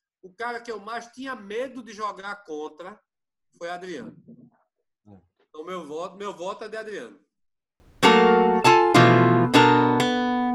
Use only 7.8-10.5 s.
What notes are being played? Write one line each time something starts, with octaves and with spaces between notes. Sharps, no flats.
F#3 A3 A#3 F#4 A4 A#4
F4 A4 G#5 A5
B2 E3 F3 A3 F4
B2 B3 D4 A4 A#4 A#5
B3